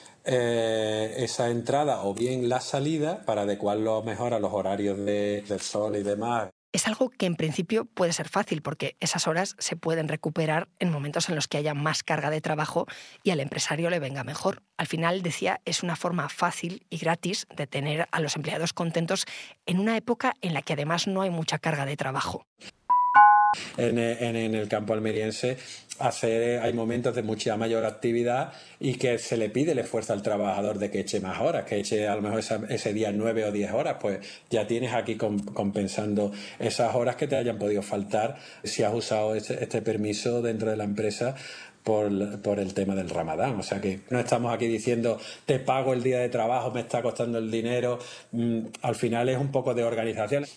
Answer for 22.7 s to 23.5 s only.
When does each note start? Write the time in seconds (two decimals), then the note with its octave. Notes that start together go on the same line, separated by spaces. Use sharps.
22.90 B5
23.15 G#5 C6 F#6